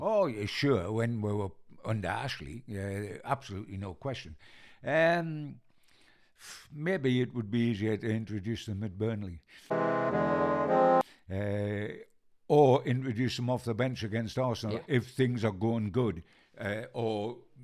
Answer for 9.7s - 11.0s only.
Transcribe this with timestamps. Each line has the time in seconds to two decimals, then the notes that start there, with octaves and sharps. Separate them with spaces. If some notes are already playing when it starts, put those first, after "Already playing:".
Already playing: C3 E3 G#3
10.09 E2 D3 G#3
10.66 F3 G#3 C4